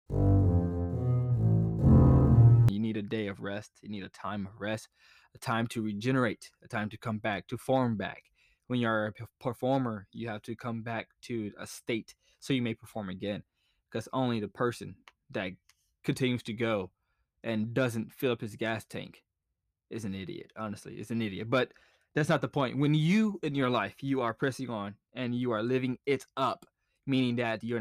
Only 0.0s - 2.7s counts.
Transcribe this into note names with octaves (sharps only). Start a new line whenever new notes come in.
G1
F2
B2
A1
F1 D2
A#2